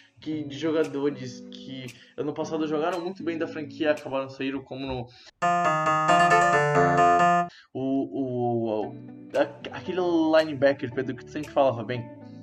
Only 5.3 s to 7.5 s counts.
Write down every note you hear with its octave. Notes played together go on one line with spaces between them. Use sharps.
F3
D#3
D#3
F3 D#4
F4
F3 A4
D5
D3
F2
F3
F3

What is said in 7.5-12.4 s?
o, o, o, aquele linebacker, Pedro, que tu sempre falava bem.